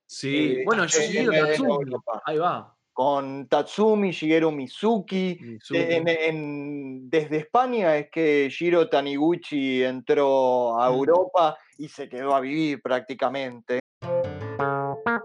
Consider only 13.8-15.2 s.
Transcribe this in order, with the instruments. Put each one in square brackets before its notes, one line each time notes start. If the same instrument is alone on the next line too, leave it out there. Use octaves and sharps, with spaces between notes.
[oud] C3 F3
F#2 D3
A2 D3 C#4
[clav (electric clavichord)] C#3 [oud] A4
[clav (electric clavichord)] A#3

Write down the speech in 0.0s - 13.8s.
Sí, Eh, bueno, en- Shigeru en Tatsumi. Ahí va. Con Tatsumi, Shigeru Mizuki. Mizuki. En- desde España es que Shiro Taniguchi entró a. Europa y se quedó a vivir prácticamente.